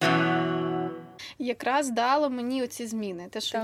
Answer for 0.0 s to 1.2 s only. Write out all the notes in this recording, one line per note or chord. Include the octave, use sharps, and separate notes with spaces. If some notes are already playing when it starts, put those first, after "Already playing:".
F#2 B2 E3 F#3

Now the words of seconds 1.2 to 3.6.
якраз дало мені оці зміни. Те, що так.